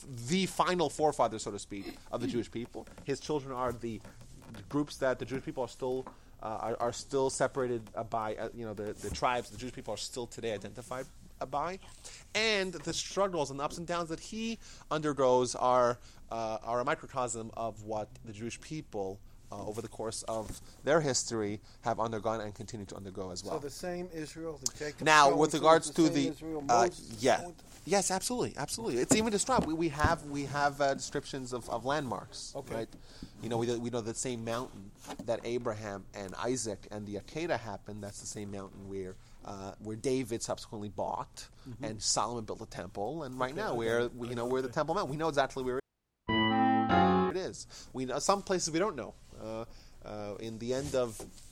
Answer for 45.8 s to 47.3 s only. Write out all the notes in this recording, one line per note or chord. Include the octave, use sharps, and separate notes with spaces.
A2 B5
C4
F#2 C4 F4 F#4 G#4